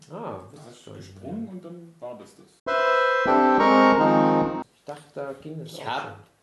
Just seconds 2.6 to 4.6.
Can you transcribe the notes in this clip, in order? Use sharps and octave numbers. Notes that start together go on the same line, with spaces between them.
B4 C5 E5 C6
C4 D4 G4 A4 G5
G#3 C4 A#4 A#5 C#6
D#3 F3 G#3 C4 D#4